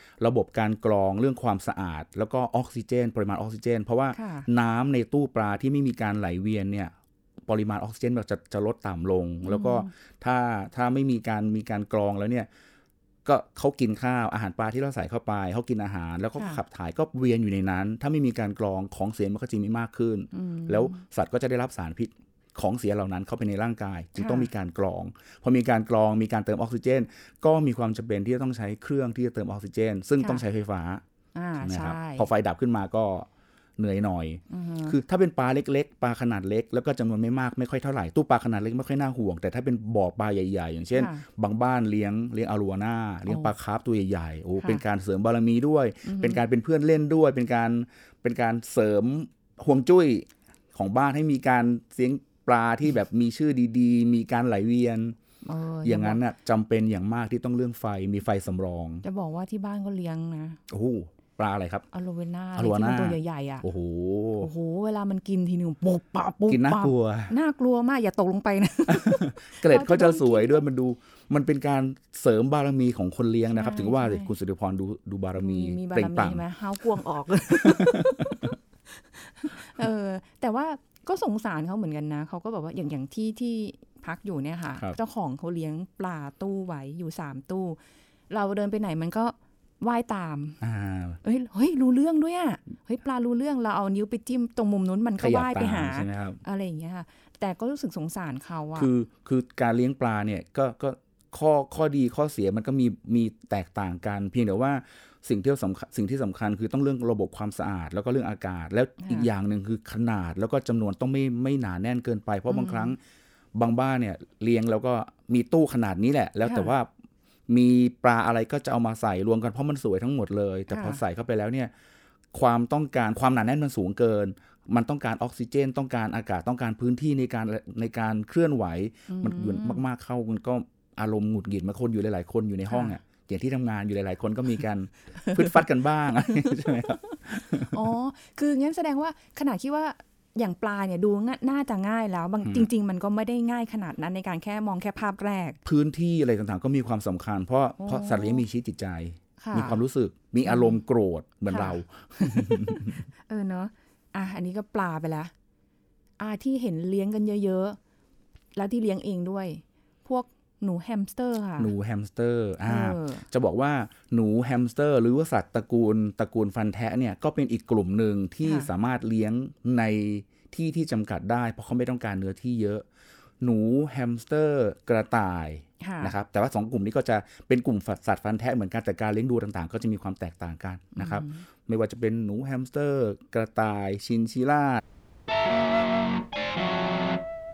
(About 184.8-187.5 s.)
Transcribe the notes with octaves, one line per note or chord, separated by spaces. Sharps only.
A4 E5 A#5
F#3 A#3
C5 D5 G#5
F2 F#3 E5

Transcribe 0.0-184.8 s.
ระบบการกรองเรื่องความสะอาด แล้วก็ออกซิเจน ปริมาณออกซิเจน เพราะว่าค่ะน้ำในตู้ปลาที่ไม่มีการไหลเวียนเนี่ยปริมาณออกซิเจนมันจะจะลดต่ำลง แล้วก็ถ้าถ้าไม่มีการมีการกรองแล้วเนี่ยก็เขากินข้าวอาหารปลาที่เราใส่เข้าไปเขากินอาหารแล้วก็ค่ะขับถ่ายก็เวียนอยู่ในนั้น ถ้าไม่มีการกรองของเสียมันก็จะมีมากขึ้นแล้วสัตว์ก็จะได้รับสารพิษของเสียเหล่านั้นเข้าไปในร่างกาย จึงค่ะต้องมีการกรองพอมีการกรองมีการเติมออกซิเจนก็มีความจำเป็นที่จะต้องใช้เครื่องที่จะเติมออกซิเจน ซึ่งต้องใช้ไฟฟ้าอ่านะครับใช่พอไฟดับขึ้นมาก็เหนื่อยหน่อยคือถ้าเป็นปลาเล็ก ๆ ปลาขนาดเล็ก แล้วก็จำนวนไม่มากไม่ค่อยเท่าไหร่ตู้ปลาขนาดเล็กไม่ค่อยน่าห่วง แต่ถ้าเป็นบ่อปลาใหญ่ ๆ อย่างเช่นค่ะบางบ้านเลี้ยงเลี้ยงอารัวนาเลี้ยงโอ้ปลาคาร์ฟตัวใหญ่ๆโอ้ค่ะเป็นการเสริมบารมีด้วยเป็นการเป็นเพื่อนเล่นด้วย เป็นการเป็นการเสริมห่วงจุ้ยของบ้านให้มีการเสียงปลาที่แบบมีชื่อดีๆ มีการไหลเวียนเอออย่างนั้นน่ะจำเป็นอย่างมากที่ต้องเรื่องไฟมีไฟสำรอง จะบอกว่าที่บ้านก็เลี้ยงนะ โอ้โหปลาอะไรครับอโลเวน่าอะโลวาน่าที่มันตัวใหญ่ๆอะโอ้โหโอ้โหเวลามันกินทีนึงปุบปะปุบกินน่าปะกลัวน่ากลัวมากอย่าตกลงไปนะเกล็ดเราจะก็จะโดนสวยด้วยมันดูมันเป็นการเสริมบารมีของคนเลี้ยงนะครับใช่ถึงว่าเลยใช่คุณสุริพรดูดูบารมีมีบาเปล่รงปลั่มีงไหมห้าวกวงออกเออแต่ว่าก็สงสารเขาเหมือนกันนะเขาก็แบบว่าอย่างอย่างที่ที่พักอยู่เนี่ยค่ะครับเจ้าของเขาเลี้ยงปลาตู้ไว้อยู่สามตู้เราเดินไปไหนมันก็ว่ายตามอ่าเฮ้ยเฮ้ยรู้เรื่องด้วยอะเฮ้ยปลารู้เรื่องเราเอานิ้วไปจิ้มตรงมุมนู้นมันขก็ยับว่ายไปตามหาใช่ไหมครับอะไรอย่างเงี้ยค่ะแต่ก็รู้สึกสงสารเขาอะคือคือการเลี้ยงปลาเนี่ยก็ก็ข้อข้อดีข้อเสียมันก็มีมีแตกต่างกัน เพียงแต่ว่าสิ่งที่สำคัญสิ่งที่สำคัญคือต้องเรื่องระบบความสะอาด แล้วก็เรื่องอากาศ แล้วอีกอย่างหนึ่งคือขนาดแล้วก็จำนวนต้องไม่ไม่หนาแน่นเกินไป เพราะบางครั้งบางบ้านเนี่ยเลี้ยงแล้วก็มีตู้ขนาดนี้แหละ แล้วแต่ว่ามีปลาอะไรก็จะเอามาใส่รวมกันเพราะมันสวยทั้งหมดเลย แต่พอใส่เข้าไปแล้วเนี่ยความต้องการความหนาแน่นมันสูงเกินมันต้องการออกซิเจน ต้องการอากาศต้องการพื้นที่ในการในการเคลื่อนไหวมันอยู่มาก ๆเข้ามันก็อารมณ์หงุดหงิดมาคนอยู่หลายๆ คนอยู่ในห้องอะอย่างที่ทำงานอยู่หลาย ๆ คนก็มีการฟึดฟัดกันบ้างใช่ไหมครับอ๋อคืองั้นแสดงว่าขนาดที่ว่าอย่างปลาเนี่ยดูง่าน่าจะง่ายแล้วบางจริง ๆ มันก็ไม่ได้ง่ายขนาดนั้นในการแค่มองแค่ภาพแรก พื้นที่อะไรต่างๆ ก็มีความสำคัญ เพราะเพราะสัตว์เลี้ยงมีชีวิตจิตใจค่ะมีความรู้สึกมีอารมณ์โกรธเหมือนค่ะเราเออเนอะอะอันนี้ก็ปลาไปแล้วอะที่เห็นเลี้ยงกันเยอะๆ แล้วที่เลี้ยงเองด้วยพวกหนูแฮมสเตอร์ค่ะ หนูแฮมสเตอร์อ่าเออจะบอกว่าหนูแฮมสเตอร์ หรือว่าสัตว์ตระกูลตระกูลฟันแทะเนี่ยก็เป็นอีกกลุ่มหนึ่งที่ค่ะสามารถเลี้ยงในที่ที่จำกัดได้ เพราะเขาไม่ต้องการเนื้อที่เยอะหนูแฮมสเตอร์กระต่ายค่ะนะครับแต่ว่าสองกลุ่มนี้ก็จะเป็นกลุ่มสัตว์ฟันแทะเหมือนกันแต่การเลี้ยงดูต่างๆ ก็จะมีความแตกต่างกันนะครับไม่ว่าจะเป็นหนูแฮมสเตอร์ กระต่ายชินชิล่า